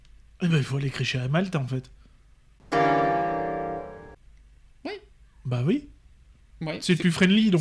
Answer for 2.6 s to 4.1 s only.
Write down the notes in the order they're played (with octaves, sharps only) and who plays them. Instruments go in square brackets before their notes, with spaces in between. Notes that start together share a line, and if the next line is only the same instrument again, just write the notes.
[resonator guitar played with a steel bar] D3 E3 G3 A#3 C#4